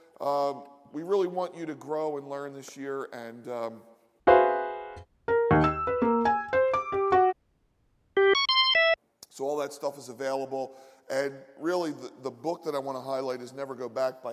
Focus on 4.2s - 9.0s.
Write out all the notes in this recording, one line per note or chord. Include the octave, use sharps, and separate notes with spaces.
F#4 G#4 B4 C5 E5 F5
A#4
D#2
E6
B4
A#3
G#5
C5
D6
G4
F#4
G4
C#6
C6
E5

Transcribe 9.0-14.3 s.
so all that stuff is available. And really, the, the book that I want to highlight is Never Go Back by